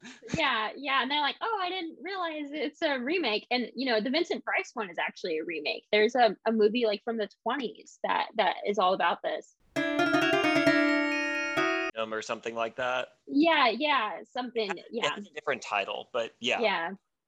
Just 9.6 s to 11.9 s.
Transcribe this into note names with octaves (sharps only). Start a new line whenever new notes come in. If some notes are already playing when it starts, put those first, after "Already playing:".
D4 E4 G#6
F4 F6
E4
D#4 F4
E4 F#4 F7
F4 G4
D#4 F4 C#7
D4 E4
D4 E4 A#6
A#6
D#7
D#7
E4 F#4 D#6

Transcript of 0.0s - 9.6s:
yeah, yeah, and they're like, oh, I didn't realize it's a remake. And you know, the Vincent Price one is actually a remake. There's a, a movie like from the 20s that that is all about this.